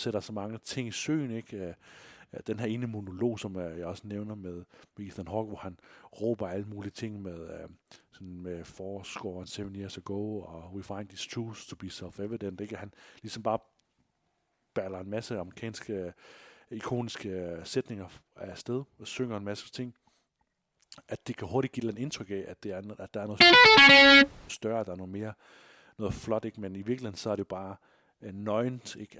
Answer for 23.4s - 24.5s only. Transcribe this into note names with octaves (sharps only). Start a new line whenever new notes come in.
F4
B4
A4
C#4
C#4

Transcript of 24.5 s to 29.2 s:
større, der er noget mere, noget flot, ikke? men i virkeligheden så er det bare uh, nøgent, ikke?